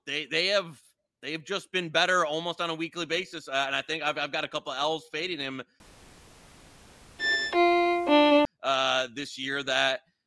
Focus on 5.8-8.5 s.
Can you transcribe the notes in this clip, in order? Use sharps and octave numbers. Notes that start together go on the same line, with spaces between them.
A6
F4
D4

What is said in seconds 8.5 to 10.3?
uh, this year that